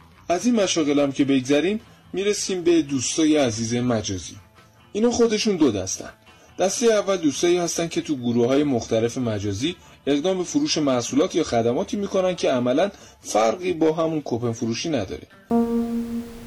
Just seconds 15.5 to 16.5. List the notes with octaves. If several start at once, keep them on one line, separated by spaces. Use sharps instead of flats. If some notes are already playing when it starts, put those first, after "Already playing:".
A#3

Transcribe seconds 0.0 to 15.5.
از این مشاغل هم که بگذریم می‌رسیم به دوستای عزیز مجازی. اینا خودشون دو دستن. دسته اول دوستایی هستن که تو گروه های مختلف مجازی اقدام به فروش محصولات یا خدماتی می‌کنن که عملا فرقی با همون کوپن فروشی نداره.